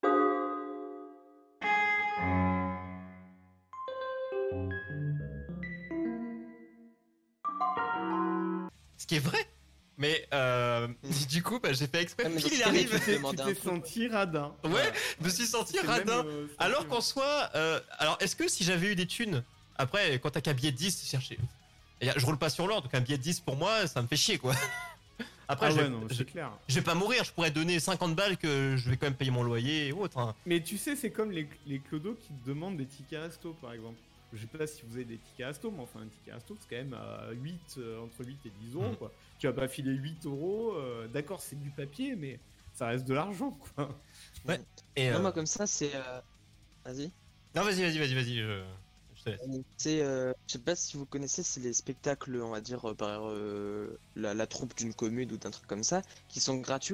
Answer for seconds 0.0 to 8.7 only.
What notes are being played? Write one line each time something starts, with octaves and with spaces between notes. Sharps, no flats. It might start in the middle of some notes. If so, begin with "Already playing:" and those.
D4 F#4 G#4 C5 F5 D#6
G#4
F#2
C6
C5
C5
G4
F#2
G#6
D3
C#2
F3
B6
E4
A#3
D4 D6
F#5 C6 D6
A#4 A#5 F6
F#3 E4
A5 C6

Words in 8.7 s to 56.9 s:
ce qui est vrai. Mais euh, du coup, bah, j'ai fait exprès. Pile il arrive. tu t'es senti radin. Ouais, je me suis senti radin. même, euh, Alors qu'en soit, euh, alors est-ce que si j'avais eu des thunes, après quand t'as qu'un billet de 10, chercher, je roule pas sur l'or, donc un billet de 10 pour moi, ça me fait chier quoi. Après, Ah je, ouais, vais- non, je, clair. je vais pas mourir, je pourrais donner 50 balles que je vais quand même payer mon loyer et autre. hein. Mais tu sais, c'est comme les, les clodos qui te demandent des tickets resto, par exemple. Je sais pas si vous avez des tickets resto, mais enfin, un ticket resto, c'est quand même à 8, euh, entre 8 et 10 euros, Mhm. quoi. Tu vas pas filer 8 euros, euh, d'accord, c'est du papier, mais ça reste de l'argent, quoi. Et, Non, euh, moi comme ça, c'est. euh, Vas-y. Non, vas-y, vas-y, vas-y, vas-y, je. C'est, euh, je sais pas si vous connaissez, c'est les spectacles, on va dire, euh, par euh, la, la troupe d'une commune ou d'un truc comme ça, qui sont gratuits